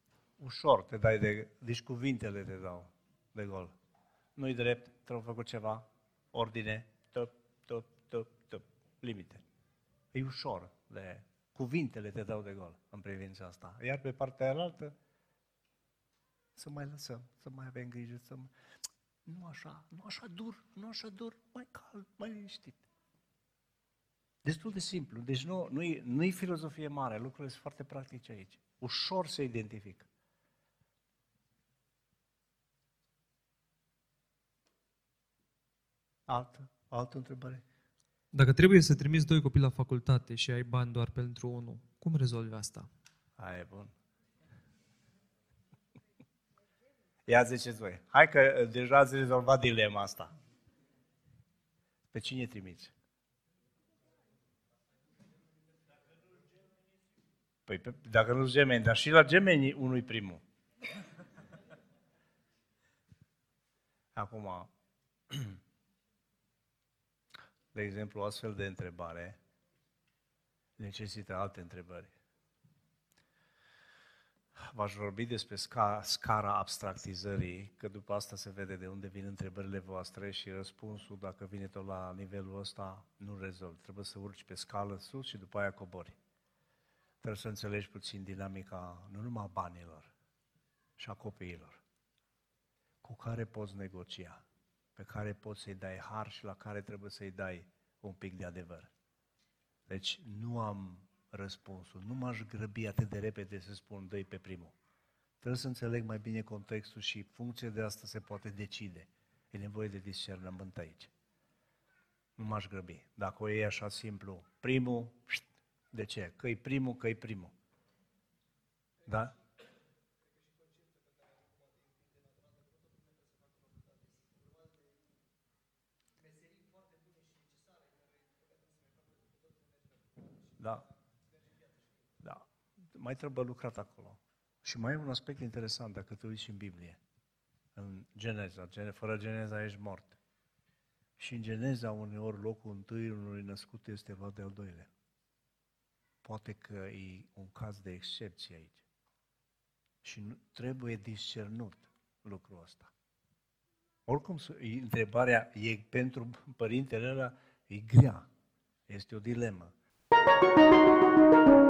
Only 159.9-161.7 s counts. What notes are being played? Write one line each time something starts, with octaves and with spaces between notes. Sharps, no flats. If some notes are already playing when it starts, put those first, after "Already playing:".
A#4 A#5
C#5 A#5
F#4 C#6
D#4 A#5
F#4 C6
F#4
F#4
D#4
A#4
C#4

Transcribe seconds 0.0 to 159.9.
ușor te dai de... Deci cuvintele te dau de gol. Nu-i drept, trebuie făcut ceva, ordine, top, top, top, top, limite. E ușor de... Cuvintele te dau de gol în privința asta. Iar pe partea aia să mai lăsăm, să mai avem grijă, să mai... Nu așa, nu așa dur, nu așa dur, mai calm, mai liniștit. Destul de simplu. Deci nu, nu-i, nu-i filozofie mare, lucrurile sunt foarte practice aici. Ușor se identifică. Altă, altă întrebare? Dacă trebuie să trimiți doi copii la facultate și ai bani doar pentru unul, cum rezolvi asta? Aia e bun. Ia ziceți voi. Hai că uh, deja ați rezolvat dilema asta. Pe cine trimiți? Păi pe, dacă nu gemeni, dar și la gemeni unui primul. Acum, de exemplu, o astfel de întrebare necesită alte întrebări. V-aș vorbi despre sca, scara abstractizării, că după asta se vede de unde vin întrebările voastre și răspunsul, dacă vine tot la nivelul ăsta, nu rezolvi. Trebuie să urci pe scală sus și după aia cobori. Trebuie să înțelegi puțin dinamica nu numai a banilor și a copiilor, cu care poți negocia, pe care poți să-i dai har și la care trebuie să-i dai un pic de adevăr. Deci nu am răspunsul. Nu m-aș grăbi atât de repede să spun dă pe primul. Trebuie să înțeleg mai bine contextul și funcție de asta se poate decide. E nevoie de discernământ aici. Nu m-aș grăbi. Dacă o iei așa simplu, primul, de ce? Că e primul, că e primul. Da? Da. Da. Mai trebuie lucrat acolo. Și mai e un aspect interesant, dacă te uiți în Biblie. În Geneza. Fără Geneza ești mort. Și în Geneza uneori locul întâi unui născut este va de-al doilea. Poate că e un caz de excepție aici. Și nu, trebuie discernut lucrul ăsta. Oricum, întrebarea e pentru părintele ăla, e grea. Este o dilemă.